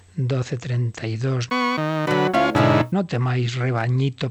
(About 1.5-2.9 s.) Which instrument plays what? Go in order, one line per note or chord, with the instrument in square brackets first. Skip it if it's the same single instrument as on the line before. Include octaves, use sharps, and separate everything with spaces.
[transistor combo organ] B3 C#6
D#3
[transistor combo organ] D3 B4 [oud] F#3 F#4
[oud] D2 E4 F5 [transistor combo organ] C#4 F4
[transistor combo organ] G#2 D3 E4 [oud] B2 C#4 D#4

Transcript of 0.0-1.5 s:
12:32,